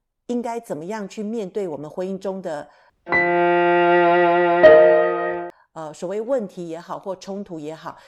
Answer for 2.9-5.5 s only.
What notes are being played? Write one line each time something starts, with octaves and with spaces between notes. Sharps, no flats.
F3 B6
A#4 D#5